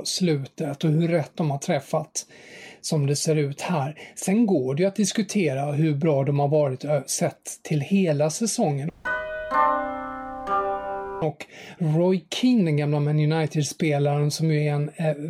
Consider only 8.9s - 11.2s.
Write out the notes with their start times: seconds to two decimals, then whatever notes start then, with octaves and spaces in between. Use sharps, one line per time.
9.05 B4 D#5
9.51 C4 D4
10.47 G3